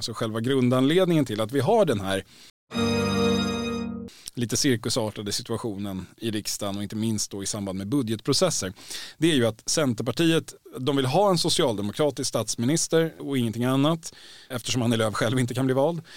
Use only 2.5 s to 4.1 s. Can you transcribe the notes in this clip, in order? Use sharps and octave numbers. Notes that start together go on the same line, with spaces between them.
D2 G2 A#3 D#6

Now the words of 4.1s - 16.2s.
lite cirkusartade situationen i riksdagen och inte minst då i samband med budgetprocesser. Det är ju att Centerpartiet, de vill ha en socialdemokratisk statsminister och ingenting annat eftersom Annie Lööf själv inte kan bli vald.